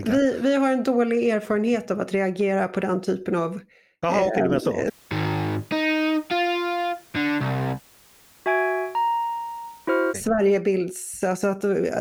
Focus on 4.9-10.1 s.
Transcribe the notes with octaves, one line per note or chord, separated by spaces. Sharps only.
G#2 D#3
D#4
F4
D3
C2
F#4 E5 G#5 G#6 D7
A#5
E4 F#4 C5 F6